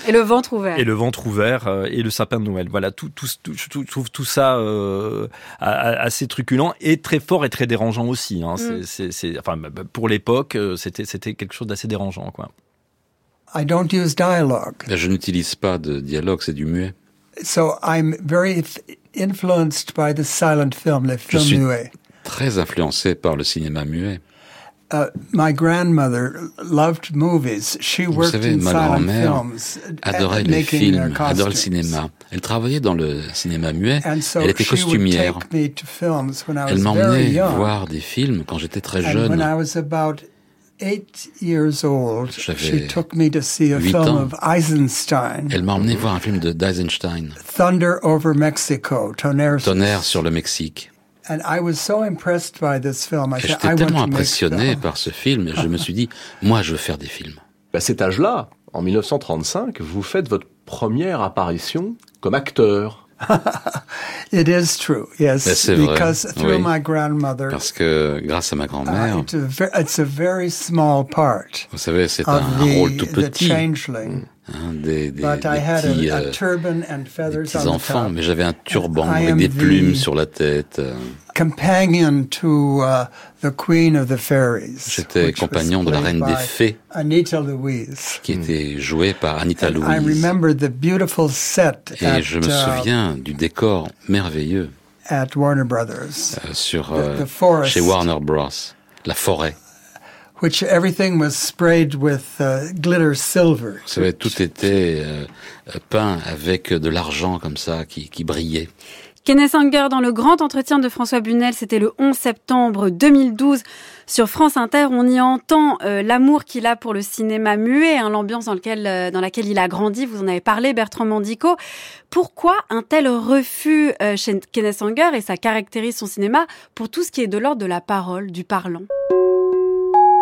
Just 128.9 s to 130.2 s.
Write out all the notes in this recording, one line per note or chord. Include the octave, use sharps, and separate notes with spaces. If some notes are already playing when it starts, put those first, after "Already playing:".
Already playing: C#5
F#4
F#4
G#5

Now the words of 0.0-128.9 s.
Et le ventre ouvert. Et le ventre ouvert et le sapin de Noël. Voilà, tout, tout, tout, je trouve tout ça assez truculent et très fort et très dérangeant aussi. Hein. Mm. C'est, enfin, bah, bah, pour l'époque, euh, c'était, c'était quelque chose d'assez dérangeant, quoi. I don't use dialogue. Je n'utilise pas de dialogue, c'est du muet. So I'm very influenced by the silent film, le film Je suis Très influencé par le cinéma muet. Uh, my grandmother loved movies. She Vous worked savez, in ma grand-mère adorait les films, adorait le cinéma. Elle travaillait dans le cinéma muet. So elle était costumière. Elle m'emmenait voir des films quand j'étais très jeune. a film ans. of Eisenstein. Elle m'a emmené voir un film de d'Eisenstein. Thunder over Mexico, Tonnerre, Tonnerre sur le Mexique. And I was so impressed by this film. I J'étais tellement impressionné par ce film, et je me suis dit, moi, je veux faire des films. À cet âge-là, en 1935, vous faites votre première apparition comme acteur. It is true, yes. C'est vrai. Because through oui. my grandmother, Parce que grâce à ma grand-mère, uh, it's, a very small part. Vous savez, c'est un, the, rôle tout petit. Changeling. Hein, des, des, But des petits, a, a euh, des petits enfants, mais j'avais un turban avec des plumes sur la tête. Euh. Companion to uh, the Queen of the Fairies. J'étais compagnon de la reine des fées. Anita Louise. Qui était jouée par Anita Louise. I remember the beautiful set Et at, je me uh, souviens uh, du décor merveilleux. At Warner Brothers. Euh, sur, the, the chez Warner Bros. La forêt which everything was sprayed with uh, glitter silver. Ça avait tout été euh, peint avec de l'argent comme ça qui, qui brillait. Kenneth Anger dans le grand entretien de François Bunel, c'était le 11 septembre 2012 sur France Inter. On y entend euh, l'amour qu'il a pour le cinéma muet, hein, l'ambiance dans, lequel, euh, dans laquelle il a grandi. Vous en avez parlé, Bertrand Mandico. Pourquoi un tel refus euh, chez Kenneth Anger et ça caractérise son cinéma pour tout ce qui est de l'ordre de la parole, du parlant?